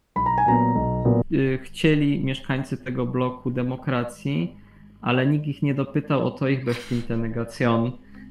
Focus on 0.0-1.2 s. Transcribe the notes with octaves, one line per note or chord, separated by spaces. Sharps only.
B1 B5
A#5
G#5
A#2 F#3 B3 A#5
B1
A#2 F#3 B3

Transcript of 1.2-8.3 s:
chcieli mieszkańcy tego bloku demokracji, ale nikt ich nie dopytał o to ich bestimmte negation,